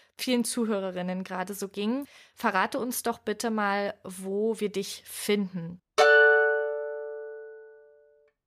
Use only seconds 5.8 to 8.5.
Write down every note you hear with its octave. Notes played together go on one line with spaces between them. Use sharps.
A4 D5 F#5 F#6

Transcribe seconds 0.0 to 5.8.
vielen Zuhörerinnen gerade so ging. Verrate uns doch bitte mal, wo wir dich finden.